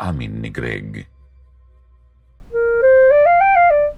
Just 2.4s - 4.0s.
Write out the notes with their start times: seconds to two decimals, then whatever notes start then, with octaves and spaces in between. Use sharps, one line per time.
2.53 A#4
2.82 C5
3.11 D5
3.26 F5
3.41 G5
3.56 F5
3.71 D5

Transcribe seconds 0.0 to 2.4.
amin ni Greg.